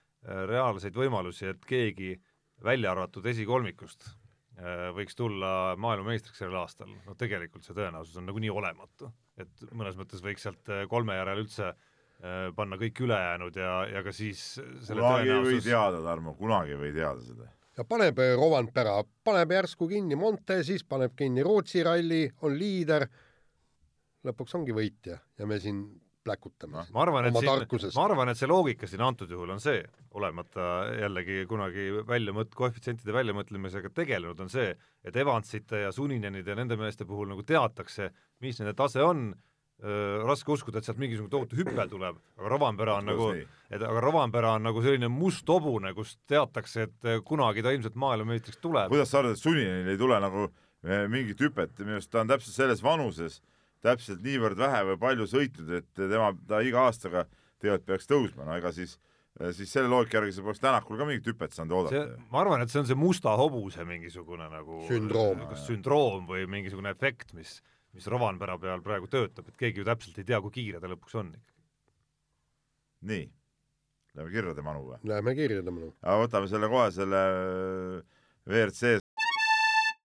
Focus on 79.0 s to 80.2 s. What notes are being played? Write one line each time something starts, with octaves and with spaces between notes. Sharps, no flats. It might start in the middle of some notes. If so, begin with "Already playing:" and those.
A5
A#5
C#6
A5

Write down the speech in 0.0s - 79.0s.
reaalseid võimalusi, et keegi välja arvatud esikolmikust võiks tulla maailmameistriks sellel aastal, no tegelikult see tõenäosus on nagunii olematu. et mõnes mõttes võiks sealt äh, kolme järel üldse äh, Äh, panna kõik ülejäänud ja, ja ka siis selle kunagi tõenäosus... ei või teada, Tarmo, kunagi ei või teada seda. ja paneb äh, Rovanpera, paneb järsku kinni Monte, siis paneb kinni Rootsi ralli, on liider, lõpuks ongi võitja ja me siin pläkutame no, ma arvan, et siin, ma arvan, et see loogika siin antud juhul on see, olemata jällegi kunagi välja mõt-, koefitsientide väljamõtlemisega tegelenud, on see, et Evansite ja Suninenide ja nende meeste puhul nagu teatakse, mis nende tase on, raske uskuda, et sealt mingisugune tohutu hüpe tuleb, aga Rovanpera on nagu, et aga Rovanpera on nagu selline must hobune, kus teatakse, et kunagi ta ilmselt maailmameistriks tuleb. kuidas sa arvad, et Suninil ei tule nagu mingit hüpet, minu arust ta on täpselt selles vanuses, täpselt niivõrd vähe või palju sõitnud, et tema, ta iga aastaga tegelikult peaks tõusma, no ega siis siis selle loogika järgi sa poleks Tänakul ka mingit hüpet saanud oodata. ma arvan, et see on see musta hobuse mingisugune nagu sündroom, kas sündroom või mingisugune efekt, mis mis Rovanpera peal praegu töötab, et keegi ju täpselt ei tea, kui kiire ta lõpuks on nii, lähme kirjade manu või? Lähme kirjade manu. võtame selle kohe, selle äh, WRC